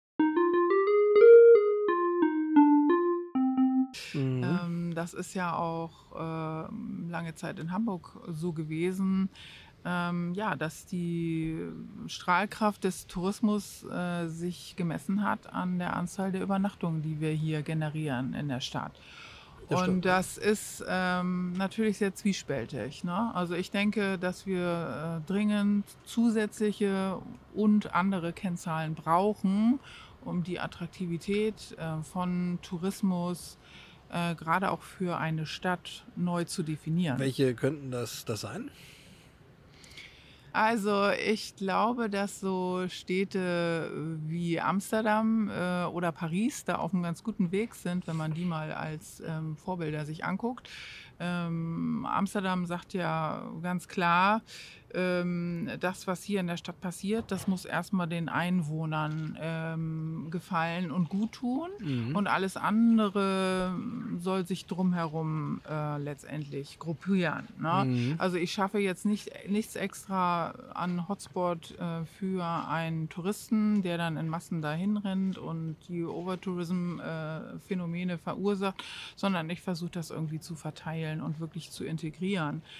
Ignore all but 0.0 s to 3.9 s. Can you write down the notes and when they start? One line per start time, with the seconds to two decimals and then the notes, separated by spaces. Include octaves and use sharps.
0.19 D#4
0.36 F4
0.54 F4
0.70 G4
0.87 G#4
1.16 G#4
1.21 A#4
1.55 G#4
1.88 F4
2.22 D#4
2.56 D4
2.90 F4
3.35 C4
3.57 C4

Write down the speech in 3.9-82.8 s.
Mhm. Ähm, das ist ja auch äh, lange Zeit in Hamburg so gewesen. Ähm, ja, dass die Strahlkraft des Tourismus äh, sich gemessen hat an der Anzahl der Übernachtungen, die wir hier generieren in der Stadt. Das und das ist ähm, natürlich sehr zwiespältig. Ne? Also ich denke, dass wir äh, dringend zusätzliche und andere Kennzahlen brauchen, um die Attraktivität äh, von Tourismus äh, gerade auch für eine Stadt neu zu definieren. Welche könnten das, das sein? Also ich glaube, dass so Städte wie Amsterdam äh, oder Paris da auf einem ganz guten Weg sind, wenn man die mal als ähm, Vorbilder sich anguckt. Ähm, Amsterdam sagt ja ganz klar, ähm, das, was hier in der Stadt passiert, das muss erstmal den Einwohnern ähm, gefallen und gut tun. Mhm. Und alles andere soll sich drumherum äh, letztendlich gruppieren. Ne? Mhm. Also ich schaffe jetzt nicht nichts extra an Hotspot äh, für einen Touristen, der dann in Massen dahin rennt und die Overtourism-Phänomene äh, verursacht, sondern ich versuche das irgendwie zu verteilen und wirklich zu integrieren